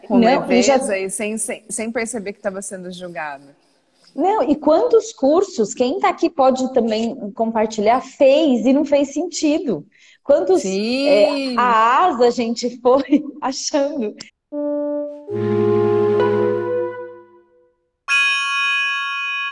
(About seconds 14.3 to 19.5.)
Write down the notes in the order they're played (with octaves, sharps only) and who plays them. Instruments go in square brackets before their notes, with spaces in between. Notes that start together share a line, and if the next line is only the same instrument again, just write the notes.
[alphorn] D4
[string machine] A2 G#3 [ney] F4 [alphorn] G#4
[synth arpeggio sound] B4
[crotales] C#6 F6 G#6 D#7 E7 F#7